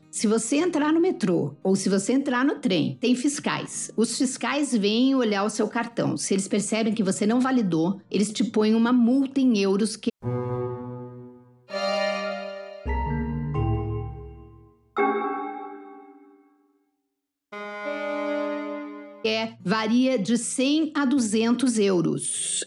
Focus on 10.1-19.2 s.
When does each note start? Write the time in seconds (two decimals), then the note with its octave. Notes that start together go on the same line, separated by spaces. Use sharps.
10.23 B2
11.72 G3 D5 D#5 F5 F6
12.86 C2 B3 G#4 A5 A#5 B6
13.06 D3 A#3
13.54 C2 A2 E4 G#4 G5 C6
14.97 C#4 D4 G4 G#5 E6
17.53 G#3
17.85 D4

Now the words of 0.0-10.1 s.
Se você entrar no metrô ou se você entrar no trem, tem fiscais. Os fiscais vêm olhar o seu cartão. Se eles percebem que você não validou, eles te põem uma multa em euros que